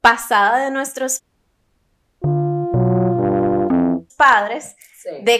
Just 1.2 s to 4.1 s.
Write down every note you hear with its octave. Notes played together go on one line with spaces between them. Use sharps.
D3 F4
B2 F#3
G2
F2 E3 C4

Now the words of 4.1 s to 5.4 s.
padres Sí. de